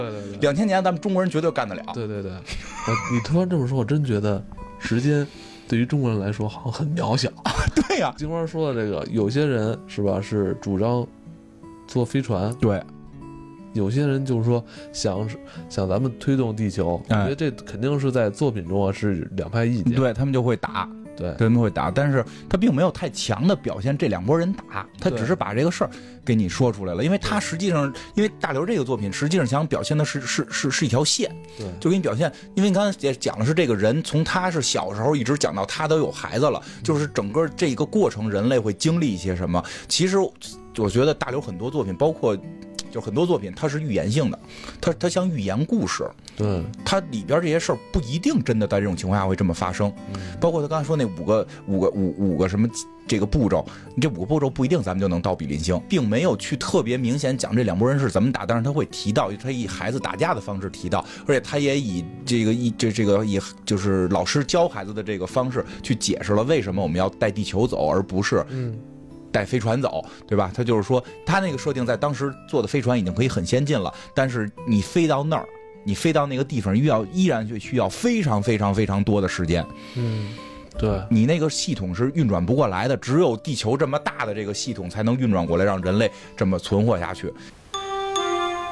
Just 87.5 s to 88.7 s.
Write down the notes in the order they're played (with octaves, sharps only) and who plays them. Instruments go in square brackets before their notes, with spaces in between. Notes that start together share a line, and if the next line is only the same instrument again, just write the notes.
[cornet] G4 [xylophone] D6
[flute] F4 [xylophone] D6